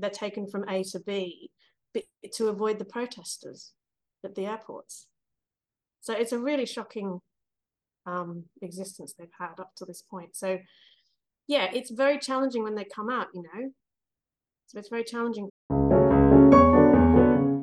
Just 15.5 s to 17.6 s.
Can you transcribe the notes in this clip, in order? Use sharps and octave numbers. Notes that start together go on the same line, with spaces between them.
C#2
C#3 F#3 A3 C#4
C#2
C#3 F#3 A3 C#4
E2 C#5 C#6
D3 F#3 B3 D4
E2
D3 F#3 B3 D4
C#3